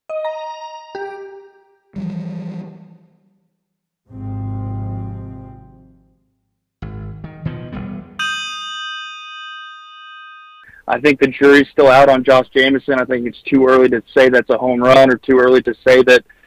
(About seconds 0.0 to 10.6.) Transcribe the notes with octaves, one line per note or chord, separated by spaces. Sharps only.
D#5
A#5
G4
E3 F3 G3
G#1 G#2 C3 F3 C4
G#1
D#3
B2 D#3 F3
E1 G2 G3 B3
D#6 G6 D#7 F#7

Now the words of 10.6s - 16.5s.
I think the jury's still out on Josh Jameson. I think it's too early to say that's a home run or too early to say that